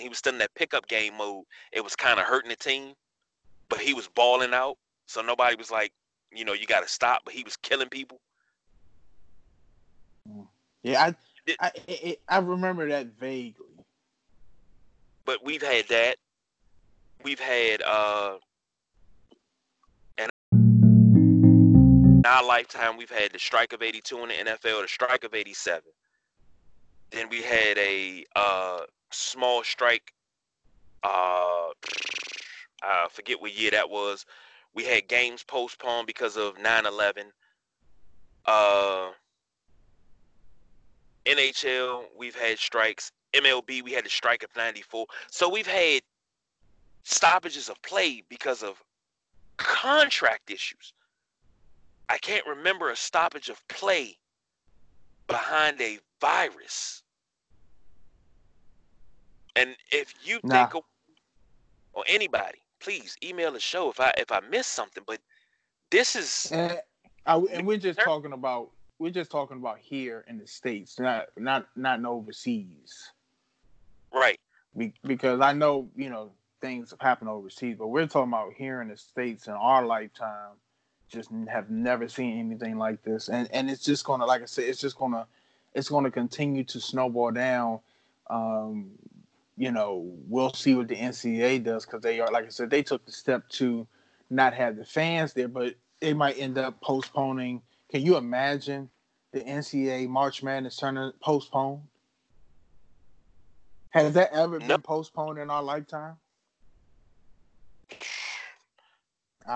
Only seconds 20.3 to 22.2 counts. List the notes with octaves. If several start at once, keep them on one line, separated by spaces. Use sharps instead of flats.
A#2 F#3 A3
A#2 F#3 A3
A2 F3 C4 D#4
A2 F3 C4 D#4
C#2 C3 F#3 C4
C3 F#3 C4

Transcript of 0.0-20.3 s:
and he was still in that pickup game mode. It was kind of hurting the team. But he was balling out. So nobody was like, you know, you got to stop. But he was killing people. Yeah, I, I, I, I remember that vaguely. But we've had that. We've had uh in